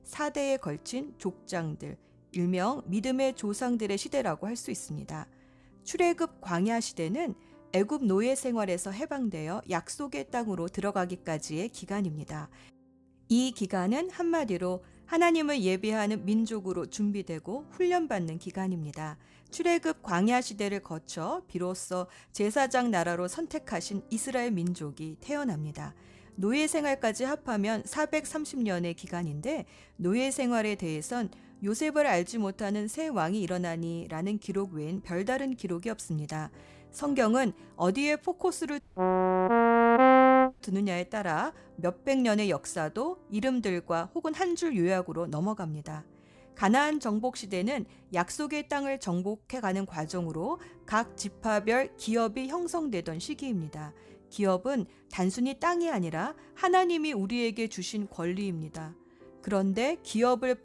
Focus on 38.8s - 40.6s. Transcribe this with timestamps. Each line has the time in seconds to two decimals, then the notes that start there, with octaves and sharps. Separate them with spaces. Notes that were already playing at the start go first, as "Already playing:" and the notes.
38.99 F#3
39.48 A#3
39.98 C4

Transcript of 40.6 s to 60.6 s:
두느냐에 따라 몇백 년의 역사도 이름들과 혹은 한줄 요약으로 넘어갑니다. 가나안 정복 시대는 약속의 땅을 정복해가는 과정으로 각 지파별 기업이 형성되던 시기입니다. 기업은 단순히 땅이 아니라 하나님이 우리에게 주신 권리입니다. 그런데 기업을